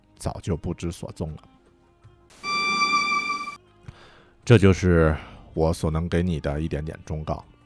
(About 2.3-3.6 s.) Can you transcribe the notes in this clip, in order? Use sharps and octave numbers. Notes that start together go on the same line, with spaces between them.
D6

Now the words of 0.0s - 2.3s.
早就不知所踪了。